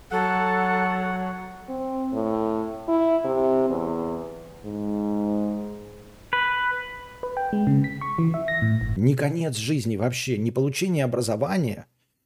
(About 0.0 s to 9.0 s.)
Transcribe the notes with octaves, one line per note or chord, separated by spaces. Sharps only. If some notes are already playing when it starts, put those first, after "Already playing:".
F#3 A4 F#5
C4
A2
E4
C3
E2
G#2
B4
B4
G5
G#3
C#3
B6
C#6
E3
E5
A#6
A2
G1